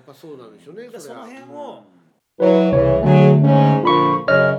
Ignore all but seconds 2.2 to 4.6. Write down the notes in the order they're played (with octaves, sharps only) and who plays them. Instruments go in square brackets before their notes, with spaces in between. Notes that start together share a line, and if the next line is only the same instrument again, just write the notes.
[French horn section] E3 F#3 [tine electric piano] B4 C#5
[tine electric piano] C2 C#5 [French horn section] C#3 E3
[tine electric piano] D3 A3 [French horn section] F#3 G#4
[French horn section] G#2 C#4
[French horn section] A#2 D3 F3 [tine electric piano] F4 B5 C#6
[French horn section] F#2 C#3 [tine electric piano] C#5 D#5 F6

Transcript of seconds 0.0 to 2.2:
っぱそうなんでしょうねでその辺をあん